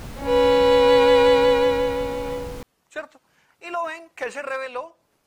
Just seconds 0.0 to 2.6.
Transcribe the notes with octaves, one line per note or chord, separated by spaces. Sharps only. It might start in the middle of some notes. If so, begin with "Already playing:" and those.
C#4 B4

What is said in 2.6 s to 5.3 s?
¿cierto? Y lo ven que él se reveló